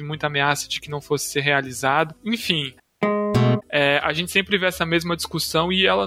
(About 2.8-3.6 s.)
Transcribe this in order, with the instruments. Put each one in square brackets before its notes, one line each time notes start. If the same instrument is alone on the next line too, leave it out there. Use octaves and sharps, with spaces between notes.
[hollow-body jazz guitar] G#3
[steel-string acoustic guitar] B2 A3